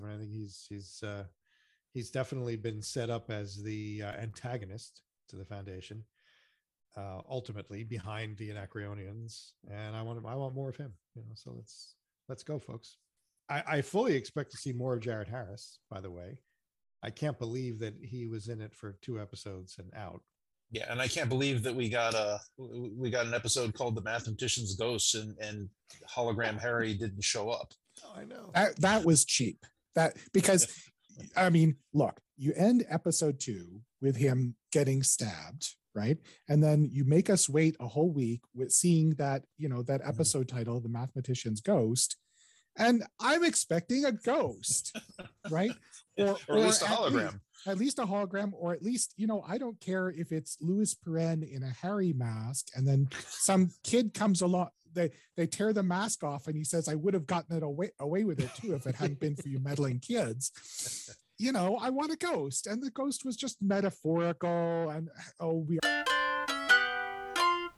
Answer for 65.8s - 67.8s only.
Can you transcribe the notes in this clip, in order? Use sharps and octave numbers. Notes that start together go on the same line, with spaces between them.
D4 F5
D4 C5
C#4 E5
B3 G4 F#5 F#6
F4 F5 C6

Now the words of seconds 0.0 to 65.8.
I mean, I think he's he's uh, he's definitely been set up as the uh, antagonist to the Foundation, uh, ultimately behind the Anacreonians, and I want I want more of him. You know, so let's let's go, folks. I, I fully expect to see more of Jared Harris. By the way, I can't believe that he was in it for two episodes and out. yeah and i can't believe that we got a we got an episode called the mathematician's ghost and and hologram hari didn't show up oh, I know. that that was cheap that because i mean look you end episode two with him getting stabbed right and then you make us wait a whole week with seeing that you know that mm-hmm. episode title the mathematician's ghost and i'm expecting a ghost right or, at least a at hologram least- at least a hologram, or at least, you know, I don't care if it's Lewis Pirenne in a Hari mask, and then some kid comes along, they they tear the mask off, and he says, I would have gotten it away away with it too if it hadn't been for you meddling kids. You know, I want a ghost, and the ghost was just metaphorical, and oh, we